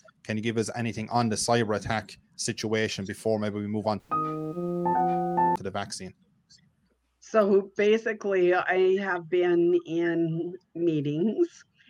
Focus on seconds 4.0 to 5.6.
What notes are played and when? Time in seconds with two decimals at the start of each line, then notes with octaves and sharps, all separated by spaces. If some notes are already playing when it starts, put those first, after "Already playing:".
4.11 D#3 D#6
4.54 F3
4.85 A5
4.95 F3 F#5
5.37 A5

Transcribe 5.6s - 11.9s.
to the vaccine? So basically, I have been in meetings,